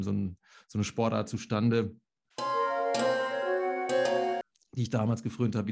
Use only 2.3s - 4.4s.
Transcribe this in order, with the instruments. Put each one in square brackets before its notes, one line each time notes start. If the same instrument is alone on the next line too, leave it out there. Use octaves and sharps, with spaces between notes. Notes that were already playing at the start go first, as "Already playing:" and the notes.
[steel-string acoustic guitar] C#4 [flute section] C6
[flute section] A#4
F5
A#4
[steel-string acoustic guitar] A#3
[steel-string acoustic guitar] C4 [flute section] C6
[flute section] A#4
C#5
F#4
F#5
F#4
[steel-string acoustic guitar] C4 [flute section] C#5
[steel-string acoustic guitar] A#3 [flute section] F#4
[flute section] F#5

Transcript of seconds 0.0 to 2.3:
so, ein, so eine Sportart zustande,